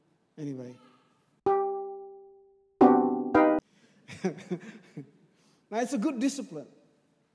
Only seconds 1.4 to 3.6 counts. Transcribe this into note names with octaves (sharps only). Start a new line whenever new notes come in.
G4
B3 C4 D4 F#4 G4
D#4 G4 B4 D#5 F5 G5